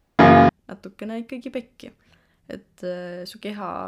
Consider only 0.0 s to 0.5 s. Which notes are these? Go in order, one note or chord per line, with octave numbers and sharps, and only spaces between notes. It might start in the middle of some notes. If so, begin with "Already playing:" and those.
F#2 C#3 E3 A#3